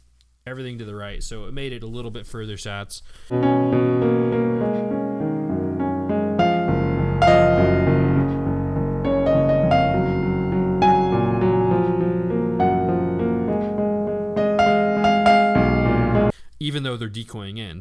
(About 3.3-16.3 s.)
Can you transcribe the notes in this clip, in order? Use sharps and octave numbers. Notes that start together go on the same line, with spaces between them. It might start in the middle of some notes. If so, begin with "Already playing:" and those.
Already playing: B2 C#4
C#4
B2
A#3
A#3
G#3
C#4
D#3
F#2
C#4
G#3
F3 F5
F#1
F#1
F5
F3 D#5
F#2
F#1
C#3
F#1
F#1
C#3 C#5
D#5
F#1
D#5
F2
F5
F#3
F#3
F#3
F#3 G#5
A#2
F#3
F3
F3
A#3
F#2 F#5
F3
A#3
G#3
G#3
G#3
G#3 D#5
F5
G#3
G#3
F5
G#3 F5
B1
A#2
G#3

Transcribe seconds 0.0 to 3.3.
everything to the right. So it made it a little bit further shots,